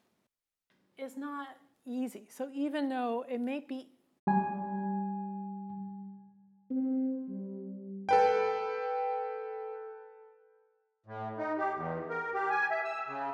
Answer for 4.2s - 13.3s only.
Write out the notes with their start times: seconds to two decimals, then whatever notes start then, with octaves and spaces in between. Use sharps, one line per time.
4.27 G3 G#5
6.71 C4
7.29 G3
8.09 A4 B4 G5
11.06 A2
11.38 D#4
11.58 G4
11.74 E2
12.10 A#4
12.34 G4
12.50 G#5
12.71 E5
12.85 E6
13.08 C#3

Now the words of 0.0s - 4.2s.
is not easy. So even though it may be